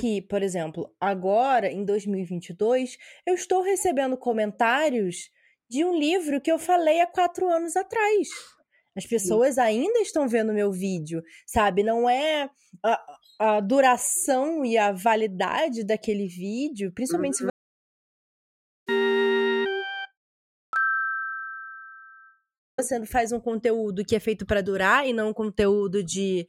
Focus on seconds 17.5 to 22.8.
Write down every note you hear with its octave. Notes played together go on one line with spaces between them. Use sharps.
A#3 G4 A#5
G5
E6 G6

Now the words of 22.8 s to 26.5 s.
se você faz um conteúdo que é feito para durar e não um conteúdo de